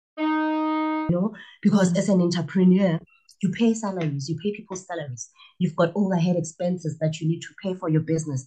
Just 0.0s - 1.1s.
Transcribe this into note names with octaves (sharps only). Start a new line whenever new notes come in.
D#4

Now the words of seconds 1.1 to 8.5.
know, because mm. as an entrepreneur, you pay salaries, you pay people's salaries, you've got overhead expenses that you need to pay for your business.